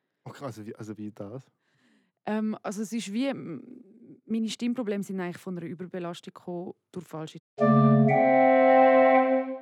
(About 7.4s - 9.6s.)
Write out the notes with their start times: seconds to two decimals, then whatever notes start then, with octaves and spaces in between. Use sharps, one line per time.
7.60 C#3 A3 A#3 D5
8.09 C4 E5 F#5 G5